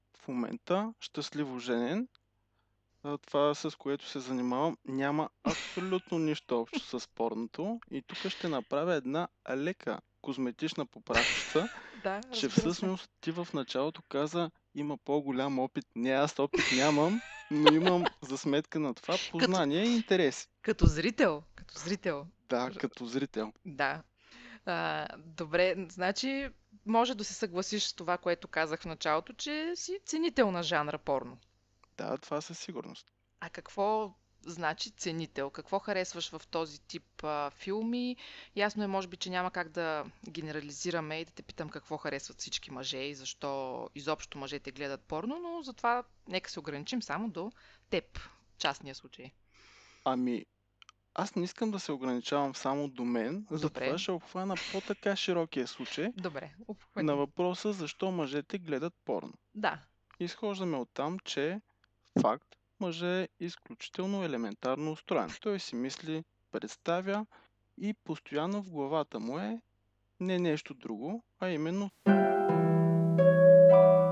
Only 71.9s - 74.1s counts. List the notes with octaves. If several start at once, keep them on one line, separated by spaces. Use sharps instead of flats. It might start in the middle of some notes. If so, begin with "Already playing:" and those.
G3 F4 E5 G5 F#6
E3
C#5
E5 F#5 B5 D6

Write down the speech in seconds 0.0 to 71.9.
в момента, щастливо женен. А, това с което се занимавам няма абсолютно нищо общо с порното. И тук ще направя една лека козметична поправка, Да, че всъщност ти в началото каза има по-голям опит. Не, аз опит нямам, но имам за сметка на това познание и интерес. Като зрител, като зрител, Да, като зрител. да. А, добре, значи може да се съгласиш с това, което казах в началото, че си ценител на жанра порно. Да, това със сигурност. А какво значи ценител? Какво харесваш в този тип а, филми? Ясно е, може би, че няма как да генерализираме и да те питам какво харесват всички мъже и защо изобщо мъжете гледат порно, но затова нека се ограничим само до теб, частния случай. Ами, аз не искам да се ограничавам само до мен, Добре. затова ще обхвана по-така широкия случай Добре, обхвани. на въпроса защо мъжете гледат порно. Да, Изхождаме от там, че факт, мъже е изключително елементарно устроен. Той си мисли, представя и постоянно в главата му е не нещо друго, а именно